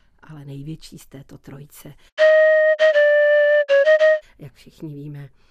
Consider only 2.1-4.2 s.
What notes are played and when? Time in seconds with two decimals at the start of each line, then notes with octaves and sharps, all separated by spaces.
2.19 D#5
2.79 D#5
2.93 D5
3.69 C#5
3.85 D#5
3.99 D#5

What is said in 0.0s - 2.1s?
Ale největší z této trojice,